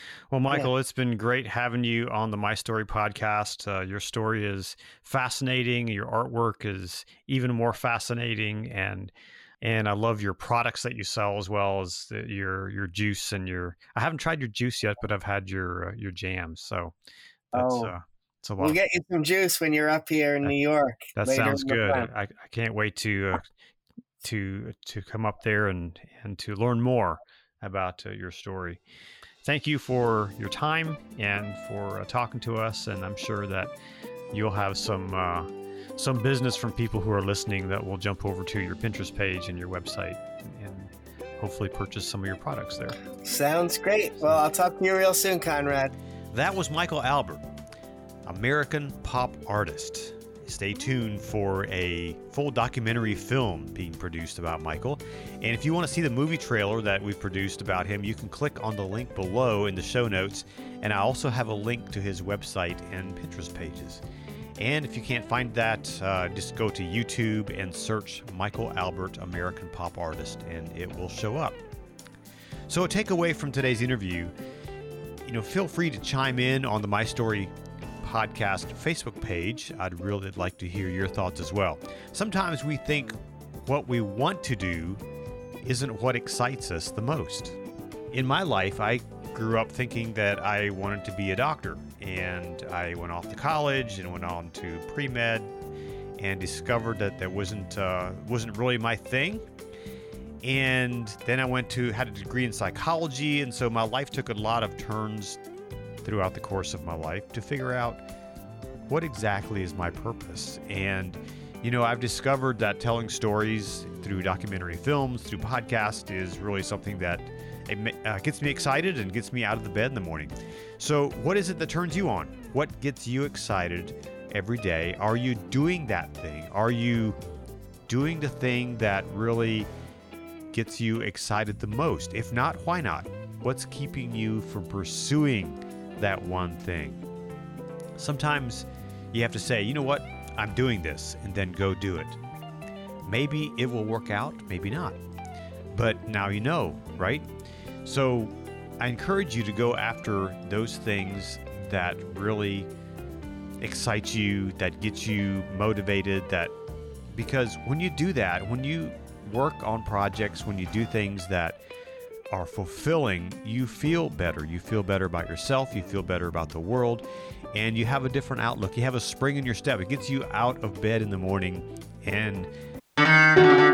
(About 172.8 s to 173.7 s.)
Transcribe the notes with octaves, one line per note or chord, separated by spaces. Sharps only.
D3
D#3
D#3 F#4
D3
C#3
D3